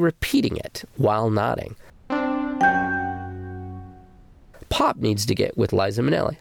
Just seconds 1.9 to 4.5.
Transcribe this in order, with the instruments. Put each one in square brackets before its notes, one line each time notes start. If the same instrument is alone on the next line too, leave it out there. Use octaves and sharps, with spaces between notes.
[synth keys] C4 D4
[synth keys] F#2 F#4 [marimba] G5 G6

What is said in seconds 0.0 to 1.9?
repeating it while nodding.